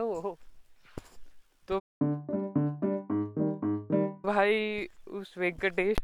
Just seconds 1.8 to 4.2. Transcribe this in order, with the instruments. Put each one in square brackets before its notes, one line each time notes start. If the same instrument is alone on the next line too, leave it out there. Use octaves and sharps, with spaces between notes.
[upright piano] D3
G3 D4
D3
G3 D4
G#2
D#3 G3
G#2
D#3 G3